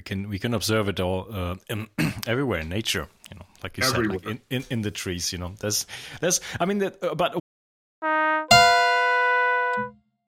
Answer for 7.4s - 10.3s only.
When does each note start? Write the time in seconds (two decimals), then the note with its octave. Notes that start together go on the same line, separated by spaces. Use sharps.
8.03 D#4
8.51 B4 F5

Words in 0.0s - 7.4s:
can we can observe it all uh, everywhere in nature. You know, like you everywhere. said, like in, in, in, the trees. You know, there's there's I mean, the, but